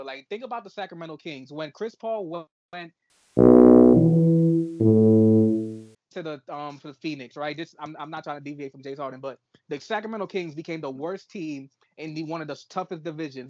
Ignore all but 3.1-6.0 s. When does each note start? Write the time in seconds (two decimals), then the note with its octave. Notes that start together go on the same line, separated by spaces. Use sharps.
3.38 B1
3.96 E3
4.81 A2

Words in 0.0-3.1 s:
Like think about the Sacramento Kings when Chris Paul went